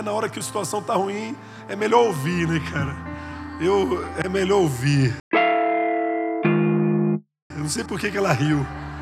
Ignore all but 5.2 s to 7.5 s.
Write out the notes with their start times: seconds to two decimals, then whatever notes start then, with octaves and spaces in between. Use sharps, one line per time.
5.33 E4 A4 E5 F5
6.45 D#3 G#3 F4